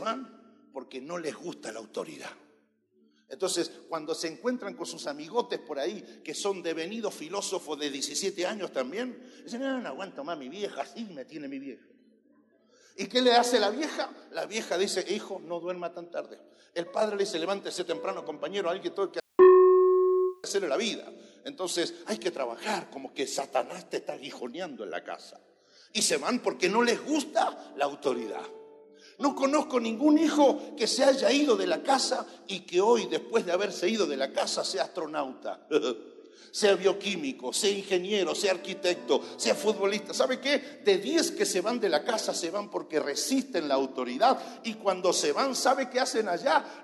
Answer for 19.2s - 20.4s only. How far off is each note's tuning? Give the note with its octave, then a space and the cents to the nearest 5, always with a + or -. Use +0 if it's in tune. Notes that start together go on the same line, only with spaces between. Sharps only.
F#4 +5 C#6 -40